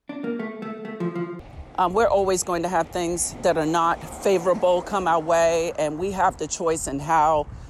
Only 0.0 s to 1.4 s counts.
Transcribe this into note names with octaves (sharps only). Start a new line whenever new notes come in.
D4
A#3
A3
A3
A3
F3
F3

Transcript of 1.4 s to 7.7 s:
um, we're always going to have things that are not favorable come our way, and we have the choice in how